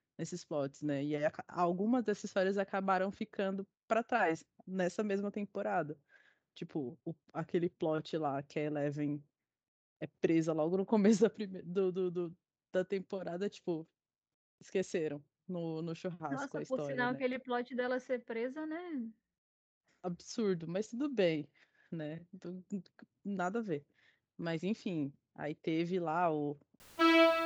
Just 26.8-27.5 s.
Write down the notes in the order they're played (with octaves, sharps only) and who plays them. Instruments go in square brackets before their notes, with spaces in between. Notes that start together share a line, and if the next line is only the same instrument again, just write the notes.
[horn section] E4